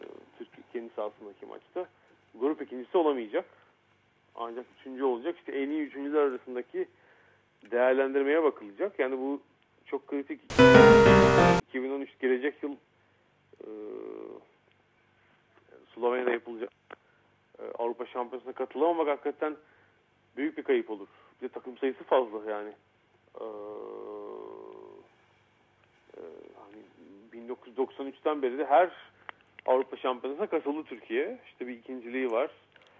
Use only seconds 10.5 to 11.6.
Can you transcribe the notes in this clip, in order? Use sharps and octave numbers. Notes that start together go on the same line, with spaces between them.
C3 B4
C#2 A#4
C#2
C2
C2
F3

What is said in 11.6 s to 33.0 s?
2013 gelecek yıl e, Slovenya'da yapılacak e, Avrupa Şampiyonası'na katılamamak hakikaten büyük bir kayıp olur. Bir de takım sayısı fazla yani. Ee, e, hani 1993'ten beri de her Avrupa Şampiyonası'na katıldı Türkiye. İşte bir ikinciliği var.